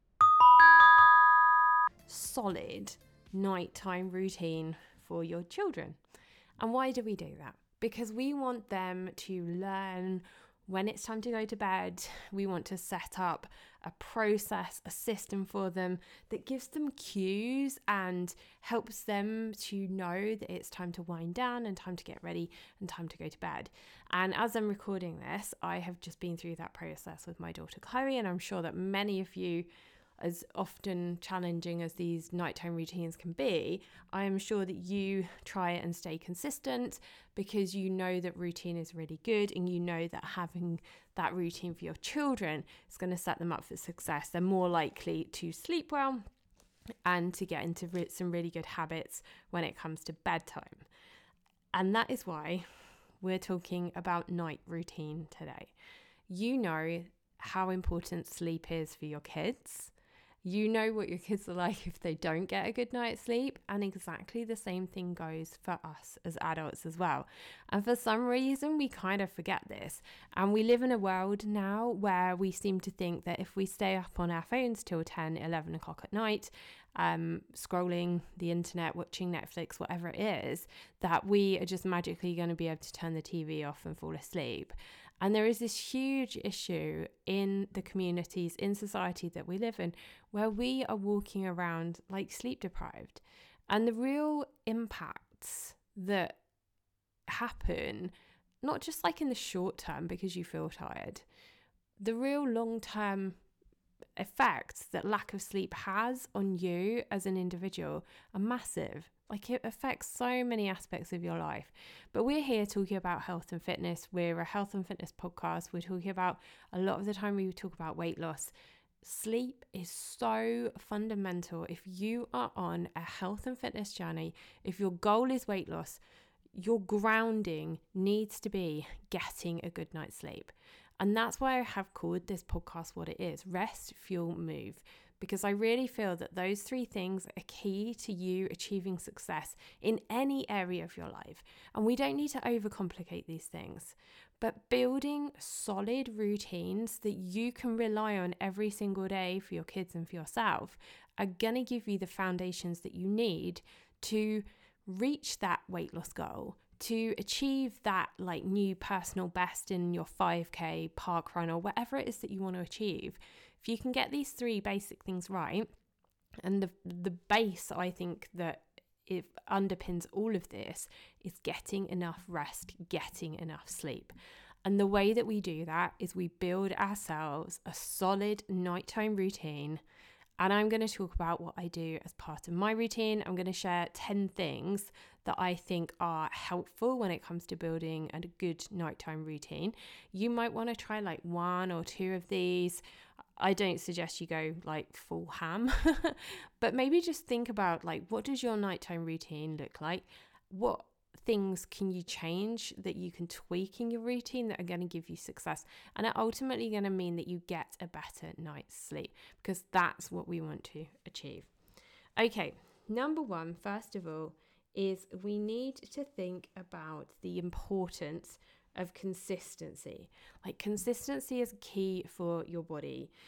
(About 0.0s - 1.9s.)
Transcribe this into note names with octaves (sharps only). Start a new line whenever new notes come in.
D#6
B5
G#6
D#6
D#6